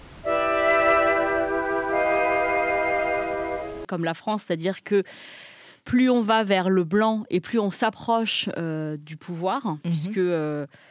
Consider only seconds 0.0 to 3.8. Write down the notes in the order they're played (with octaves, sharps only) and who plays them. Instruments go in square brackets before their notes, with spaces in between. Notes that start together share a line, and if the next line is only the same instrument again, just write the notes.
[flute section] E4 G4 B4 D5 E5
D#5 F5
E4 G#4 C#5